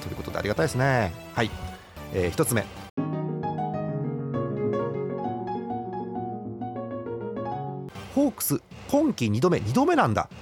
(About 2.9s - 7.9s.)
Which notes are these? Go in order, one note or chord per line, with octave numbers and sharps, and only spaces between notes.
D#3 C#4
F#3 D#4
A#3
D#3 G#5
G#3 F#5
D#3 D#5
C#3
A#3
C#3
A#2 C#5
G#3
G#4
A#2
C#5
C#3 A#4
F#3 G#4
A#3 C#5
G#5
A#2 F#5
F#3
G#5
A#3
A#2 F#5
F#3
G#5
A#3
A#2 F#5
G#3
A#2
A#2 F#5
A#3 C#5
A#2 C#5
A#2 A#4
G#3 A#4
A#2 C#5
G#5
C#3 F#5
F#3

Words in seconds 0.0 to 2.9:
ということでありがたいですね。はい、えー、1つ目。